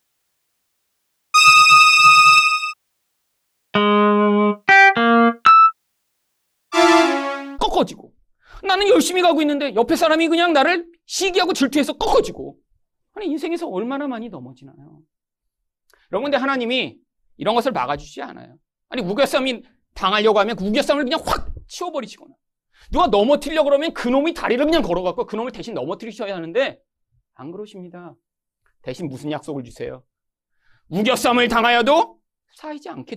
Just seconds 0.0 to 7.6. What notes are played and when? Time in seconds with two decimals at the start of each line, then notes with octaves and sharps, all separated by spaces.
1.34 D#6 E7
3.75 G#3
4.69 G4
4.97 A#3
5.46 E6
6.72 E4 F4 E5 F5 A5 D6
7.00 C#4